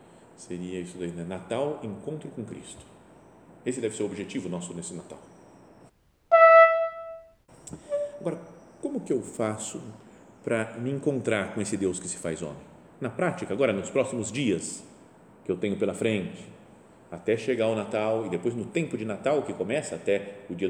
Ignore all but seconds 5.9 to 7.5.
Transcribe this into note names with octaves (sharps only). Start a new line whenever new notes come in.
E5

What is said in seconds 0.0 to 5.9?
seria isso daí, né? Natal, encontro com Cristo. Esse deve ser o objetivo nosso nesse Natal.